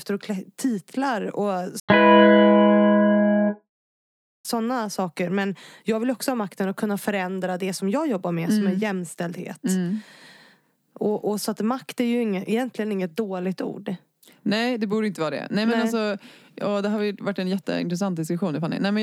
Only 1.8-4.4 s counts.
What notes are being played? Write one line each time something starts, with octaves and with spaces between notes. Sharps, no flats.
G#3 E4 B4